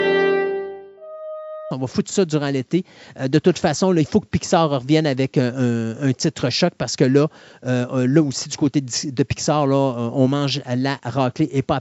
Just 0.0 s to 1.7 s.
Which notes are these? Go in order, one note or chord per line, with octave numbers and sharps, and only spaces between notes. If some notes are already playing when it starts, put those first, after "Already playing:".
Already playing: F2 D3 G3 G4
D#5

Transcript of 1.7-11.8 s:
On va foutre ça durant l'été. Euh, de toute façon, il faut que Pixar revienne avec un, titre choc parce que là, euh, là aussi, du côté de, Pixar, là, on mange la raclée et pas à